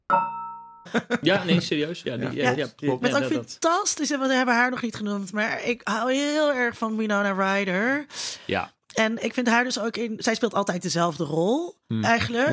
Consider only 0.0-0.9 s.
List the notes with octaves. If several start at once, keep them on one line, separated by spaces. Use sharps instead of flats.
A#5 E6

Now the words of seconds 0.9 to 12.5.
ja, nee, serieus. Ja, die, ja, Ja. ja, Klopt. Met ja, ook fantastisch, en we hebben haar nog niet genoemd, maar ik hou heel erg van Winona Ryder. ja, En ik vind haar dus ook in. Zij speelt altijd dezelfde rol, eigenlijk.